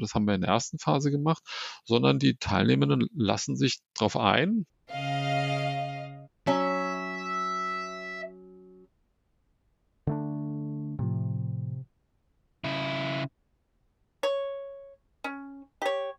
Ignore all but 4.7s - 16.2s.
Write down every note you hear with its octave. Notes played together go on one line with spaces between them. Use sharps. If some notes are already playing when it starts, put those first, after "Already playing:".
C#3 D#5 F5
F#3 C#4 E5
D3 A3 D4
A2 C3 F3
C#3 E4
C#5
C#4
G4 C#5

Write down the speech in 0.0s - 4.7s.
Das haben wir in der ersten Phase gemacht, sondern die Teilnehmenden lassen sich darauf ein,